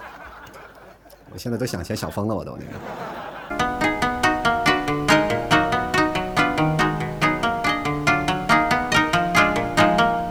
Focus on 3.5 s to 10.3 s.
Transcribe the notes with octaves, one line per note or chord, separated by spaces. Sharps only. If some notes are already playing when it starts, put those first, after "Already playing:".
Already playing: G#3 D4 F4
B3
D#4 G#4
B3
D#4 F#4
A#3
D4 F#4 B4
D3
G#3 D#4 A#4 D#5
A#2
F#3 A#3 D#4 F#4
B3
D#4 F#4
F#3
B3 D4 F4 B4
D#3
G#3 D#4 F#4
B2
F#3 B3 D#4 G#4
A#3
D4 G#4 D#5
D3
F#3 D4 F4
F#3
A#3 D#4 G#4
B3
D#4 A#4 D#5
F3
G#3 D4 F4 G#4
A#2
F3 G#3 D#4
A#3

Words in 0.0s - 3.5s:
我现在都想钱想疯了，我都那个。